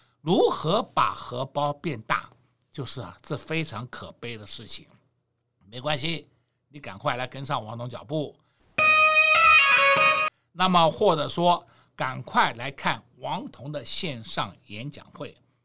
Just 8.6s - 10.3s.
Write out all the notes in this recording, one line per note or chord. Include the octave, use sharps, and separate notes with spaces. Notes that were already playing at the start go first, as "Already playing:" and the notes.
D#5
E5
D#5
C#5
B4
C#5
D#5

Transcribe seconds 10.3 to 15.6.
那么或者说，赶快来看王彤的线上演讲会。